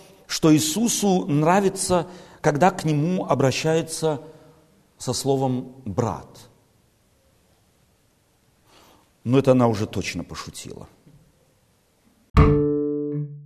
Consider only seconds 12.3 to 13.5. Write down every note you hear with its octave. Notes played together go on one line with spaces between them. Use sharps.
D3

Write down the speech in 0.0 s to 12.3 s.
что Иисусу нравится, когда к Нему обращается со словом «брат». Но это она уже точно пошутила.